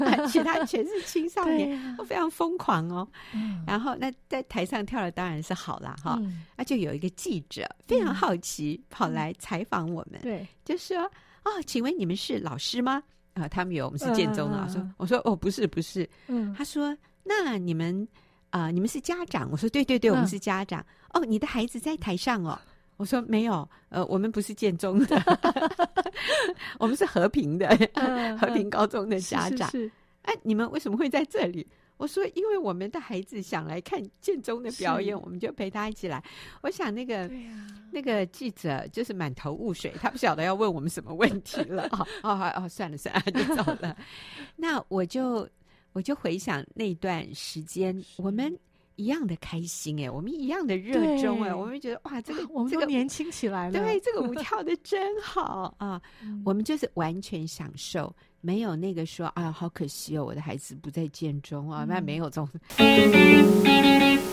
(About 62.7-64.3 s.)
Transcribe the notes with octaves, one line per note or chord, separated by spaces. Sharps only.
A3 C#4
G#3
F#3 D4
G#3
C#4
C#4
C#4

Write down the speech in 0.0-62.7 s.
其他 全是青少年，啊、非常疯狂哦。嗯、然后，那在台上跳的当然是好啦。哈、嗯。那就有一个记者非常好奇，嗯、跑来采访我们，对、嗯，就说：“哦，请问你们是老师吗？”啊，他们有我们是建中的老师。嗯、我说：“哦，不是，不是。”嗯，他说：“那你们啊、呃，你们是家长？”我说：“对对对，我们是家长。嗯”哦，你的孩子在台上哦。我说没有，呃，我们不是建中的，我们是和平的，和平高中的家长。是，是，是，哎，你们为什么会在这里？我说，因为我们的孩子想来看建中的表演，我们就陪他一起来。我想那个，啊，那个记者就是满头雾水，他不晓得要问我们什么问题了。哦哦哦，算了算了，就走了。那我就我就回想那段时间，我们。一样的开心哎，我们一样的热衷哎，我们觉得哇，这个 我们都年轻起来了，对，这个舞 跳的真好啊！我们就是完全享受，没有那个说啊，好可惜哦，我的孩子不在建中啊，那没有这种，